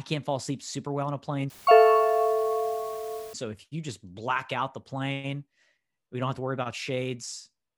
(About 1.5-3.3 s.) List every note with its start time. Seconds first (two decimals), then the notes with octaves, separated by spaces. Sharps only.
1.67 A4 E5 F5 C#6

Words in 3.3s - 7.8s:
So if you just black out the plane, we don't have to worry about shades.